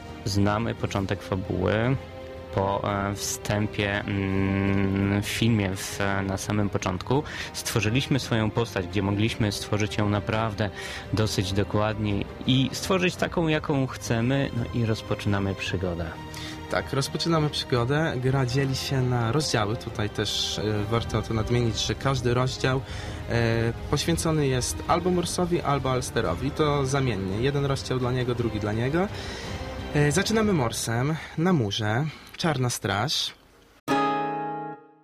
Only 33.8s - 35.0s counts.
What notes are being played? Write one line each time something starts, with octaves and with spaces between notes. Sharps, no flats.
D#3 A3 C#4 G#4